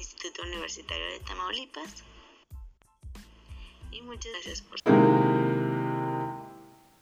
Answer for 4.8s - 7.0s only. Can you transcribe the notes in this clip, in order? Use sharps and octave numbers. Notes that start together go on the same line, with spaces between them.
C3 D#3 G#3 A#3 D#4 E4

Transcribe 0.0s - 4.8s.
Instituto Universitario de Tamaulipas. Y muchas gracias por